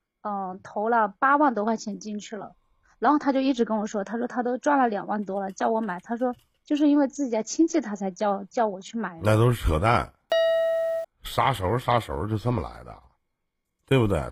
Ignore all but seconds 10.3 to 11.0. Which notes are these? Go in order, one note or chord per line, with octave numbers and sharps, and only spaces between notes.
E5